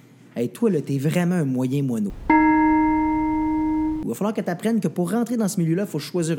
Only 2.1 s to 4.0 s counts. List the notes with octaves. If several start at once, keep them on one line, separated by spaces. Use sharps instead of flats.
D#4 A#5 G#6 C7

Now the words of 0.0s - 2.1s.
Hey, toi, là, t'es vraiment un moyen moineau.